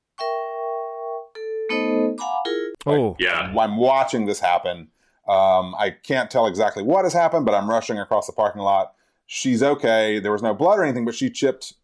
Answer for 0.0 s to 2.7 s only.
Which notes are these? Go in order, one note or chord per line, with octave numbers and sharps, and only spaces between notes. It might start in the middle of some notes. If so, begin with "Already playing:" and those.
A#4 E5 G5 C#6
A4
A3 B3 D#4 A4 C5 D#5
F5 F#5 G#5 A#5 B5 D6
E4 F4 G#4 A#4